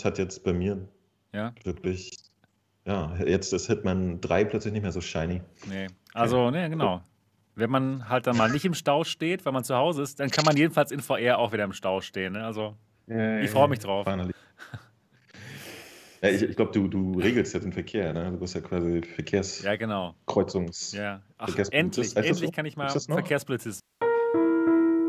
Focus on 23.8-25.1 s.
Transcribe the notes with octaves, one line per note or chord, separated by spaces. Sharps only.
A#4
E4
E4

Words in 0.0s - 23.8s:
hat jetzt bei mir Ja, wirklich, ja, jetzt ist Hitman 3 plötzlich nicht mehr so shiny. nee. Also, ne, genau. Wenn man halt dann mal nicht im Stau steht, weil man zu Hause ist, dann kann man jedenfalls in VR auch wieder im Stau stehen. Ne? Also, ich freue mich drauf. Finally. Ja, ich ich glaube, du, du regelst ja den Verkehr, ne? Du bist ja quasi Ja, genau. Verkehrskreuzungs. Ja. Ach, endlich, Heißt endlich so? kann ich mal? Verkehrspolizist